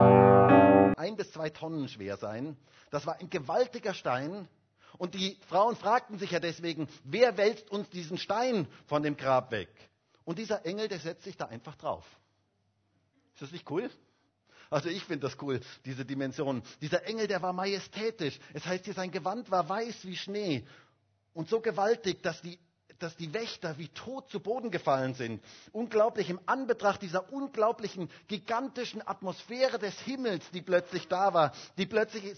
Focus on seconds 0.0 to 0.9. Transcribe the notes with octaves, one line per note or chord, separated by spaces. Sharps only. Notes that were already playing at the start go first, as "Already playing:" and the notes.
Already playing: G2 B2 G3 B3
G2 G3 C#4 G4